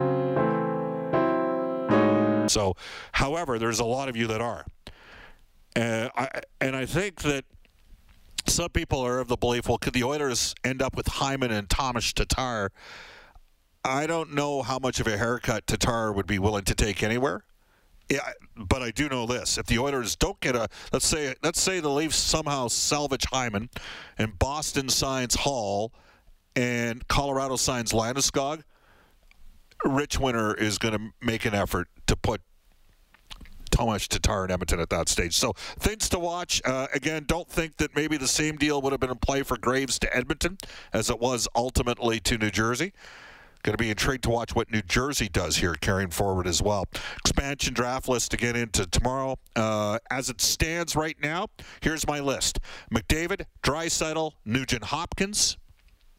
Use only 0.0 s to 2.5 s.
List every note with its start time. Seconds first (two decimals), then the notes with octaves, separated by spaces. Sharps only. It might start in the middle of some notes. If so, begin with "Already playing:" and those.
Already playing: C#3 F#3 C4
0.36 E3 A3 C4
1.13 F#3 C4 E4
1.89 A2 G#3 D#4 F#4 C#5